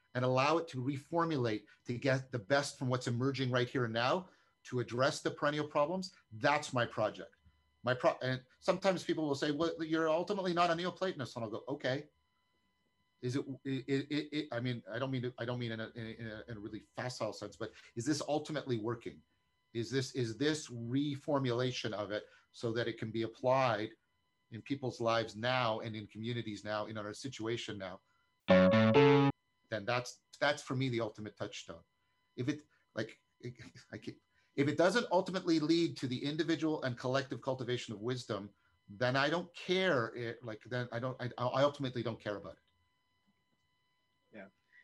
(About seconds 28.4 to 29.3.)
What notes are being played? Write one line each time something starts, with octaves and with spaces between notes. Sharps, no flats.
F#2 C#5
A2
C#3 A4